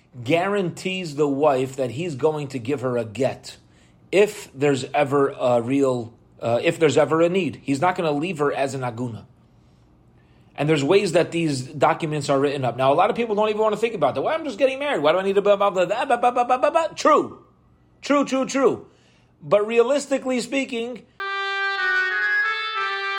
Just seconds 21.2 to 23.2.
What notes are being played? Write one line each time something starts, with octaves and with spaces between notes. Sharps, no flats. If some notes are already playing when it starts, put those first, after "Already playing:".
Already playing: G4
F#4
G#4
A4
G4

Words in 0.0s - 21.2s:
guarantees the wife that he's going to give her a get if there's ever a real, uh, if there's ever a need. He's not going to leave her as an aguna. And there's ways that these documents are written up. Now, a lot of people don't even want to think about that. Well, I'm just getting married. Why do I need to blah, blah, blah, blah, blah, blah, blah, blah, blah? True. True, true, true. But realistically speaking,